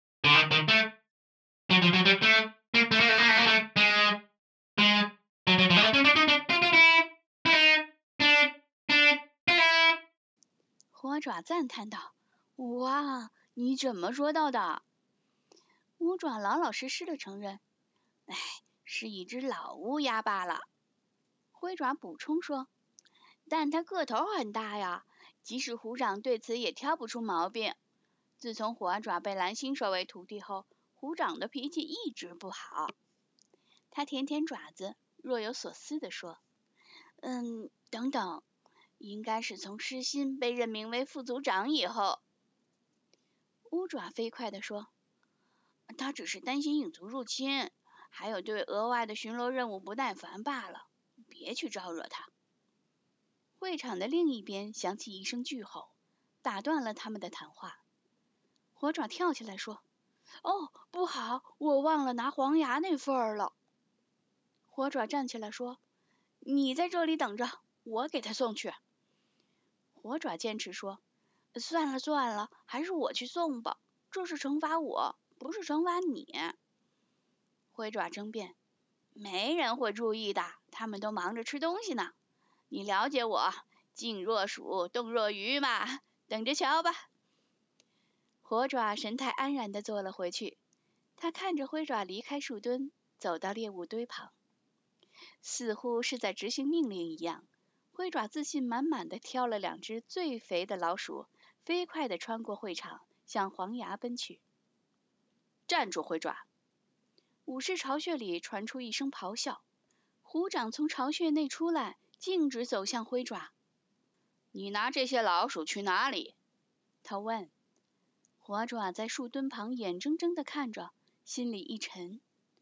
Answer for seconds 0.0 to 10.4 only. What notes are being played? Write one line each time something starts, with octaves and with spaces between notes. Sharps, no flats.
D3
D#3
D#3
A3
F#3
F3
F#3
G3
A3
A#3
A3
A#3
A3
A#3
A3
A#3
A3
G#3
G#3
F#3
F#3
F3
G#3
A3
C#4
D4
D#4
D4
F4
F4
E4
E4
D#4
D4
D4
F4
E4